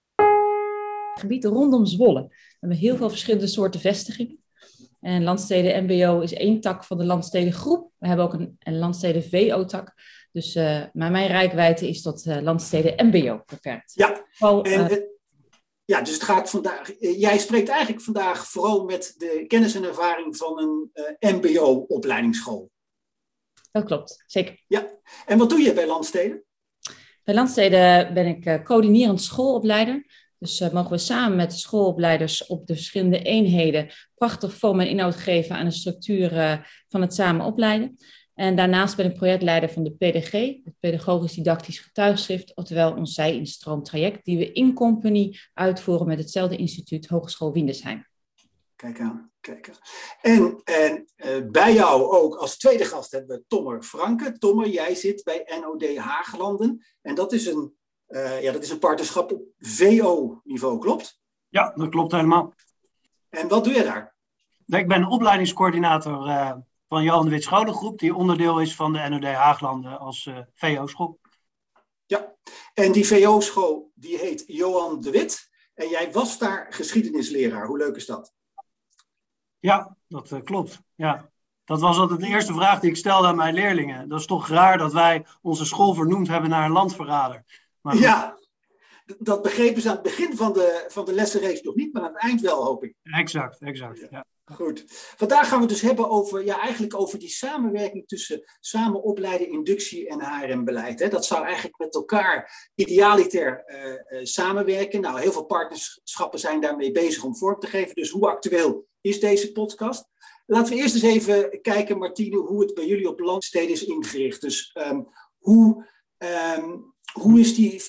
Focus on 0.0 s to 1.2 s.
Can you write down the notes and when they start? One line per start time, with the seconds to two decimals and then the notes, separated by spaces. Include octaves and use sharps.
0.19 G#4